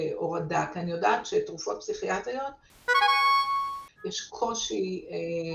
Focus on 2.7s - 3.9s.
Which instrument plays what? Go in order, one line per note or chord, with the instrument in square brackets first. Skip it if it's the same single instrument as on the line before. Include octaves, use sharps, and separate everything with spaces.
[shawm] B4
C#6
G#5
C#6